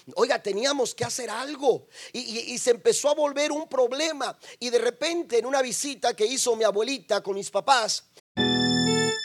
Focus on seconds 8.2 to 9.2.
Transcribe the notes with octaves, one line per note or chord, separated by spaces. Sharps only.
E2 B2 E3 G#3 A6
A4